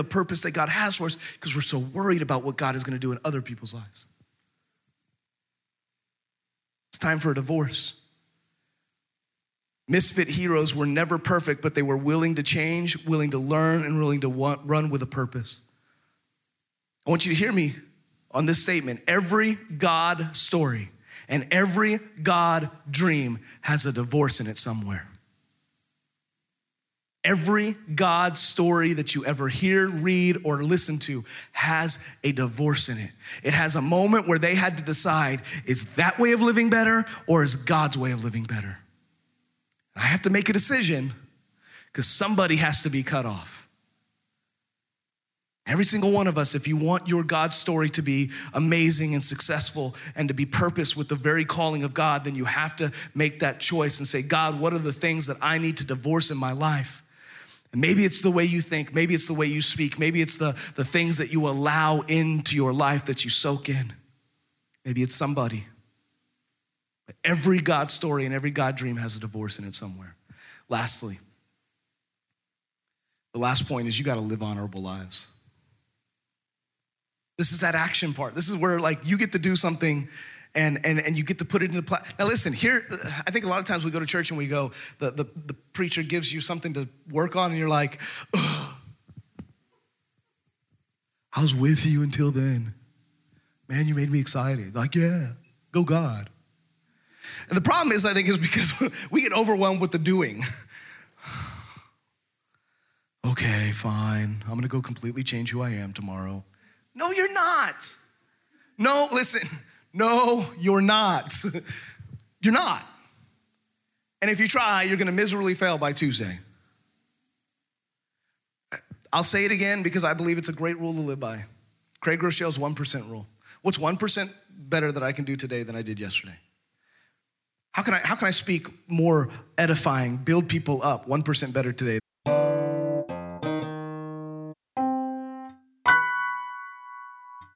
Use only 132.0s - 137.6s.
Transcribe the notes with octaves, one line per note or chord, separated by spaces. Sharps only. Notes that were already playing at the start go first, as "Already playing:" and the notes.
D3 E3 B3
F2
D#3 D#4
D#3
C4
B5 C#6 F#6 B6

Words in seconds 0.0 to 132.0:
the purpose that God has for us because we're so worried about what God is going to do in other people's lives. It's time for a divorce. Misfit heroes were never perfect, but they were willing to change, willing to learn, and willing to run with a purpose. I want you to hear me on this statement. Every God story and every God dream has a divorce in it somewhere. Every God story that you ever hear, read, or listen to has a divorce in it. It has a moment where they had to decide is that way of living better or is God's way of living better? I have to make a decision because somebody has to be cut off. Every single one of us, if you want your God story to be amazing and successful and to be purpose with the very calling of God, then you have to make that choice and say, God, what are the things that I need to divorce in my life? And maybe it's the way you think, maybe it's the way you speak, maybe it's the, the things that you allow into your life that you soak in. Maybe it's somebody. But every God story and every God dream has a divorce in it somewhere. Lastly, the last point is you got to live honorable lives. This is that action part. This is where like you get to do something and and and you get to put it into play. Now listen, here uh, I think a lot of times we go to church and we go, the the, the preacher gives you something to work on, and you're like. I was with you until then. Man, you made me excited. Like, yeah, go God. And the problem is, I think, is because we get overwhelmed with the doing. okay, fine. I'm gonna go completely change who I am tomorrow. No, you're not. No, listen, no, you're not. you're not. And if you try, you're gonna miserably fail by Tuesday. I'll say it again because I believe it's a great rule to live by. Craig Groeschel's 1% rule. What's 1% better that I can do today than I did yesterday? How can I, how can I speak more edifying, build people up 1% better today